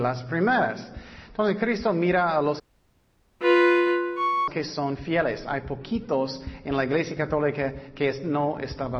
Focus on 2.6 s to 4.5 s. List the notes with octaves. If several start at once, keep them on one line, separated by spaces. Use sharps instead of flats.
F4 B4
C#6